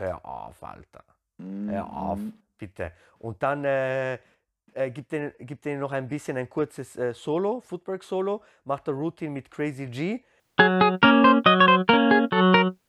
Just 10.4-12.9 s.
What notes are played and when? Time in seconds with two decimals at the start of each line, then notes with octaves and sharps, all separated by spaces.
10.59 F#3 G#4
10.81 G#4
11.03 A#3 C#4 A#4
11.24 C5
11.46 F#3 D#5
11.60 C#5
11.68 C5
11.89 A#3 C#4 A#4
12.11 G#4
12.32 F#3 A4
12.54 A#4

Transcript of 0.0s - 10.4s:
Hör auf, Alter. Hör auf, bitte. Und dann äh, äh, gibt, er, gibt ihnen noch ein bisschen ein kurzes äh, Solo, Footwork Solo, macht er Routine mit Crazy G.